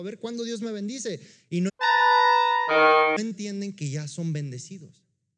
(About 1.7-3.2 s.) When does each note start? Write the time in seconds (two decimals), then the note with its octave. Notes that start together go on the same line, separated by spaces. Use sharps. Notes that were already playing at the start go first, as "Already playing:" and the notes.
1.82 B4 A5 A#5
2.68 D#3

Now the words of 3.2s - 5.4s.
entienden que ya son bendecidos.